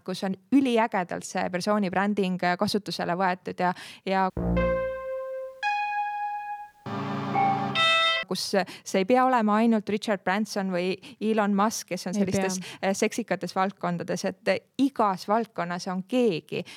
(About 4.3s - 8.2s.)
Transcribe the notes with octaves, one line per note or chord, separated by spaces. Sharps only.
A#1
C5
G#5
A2 C#3 G3
G4 G5 G#5
C5 E5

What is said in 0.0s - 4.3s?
kus on üliägedalt see persooni bränding kasutusele võetud ja, ja